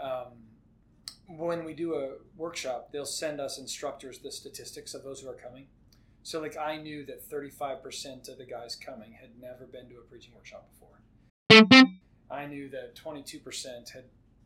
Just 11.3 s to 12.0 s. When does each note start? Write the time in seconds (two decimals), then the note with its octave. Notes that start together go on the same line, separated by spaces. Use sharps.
11.51 A3
11.72 C4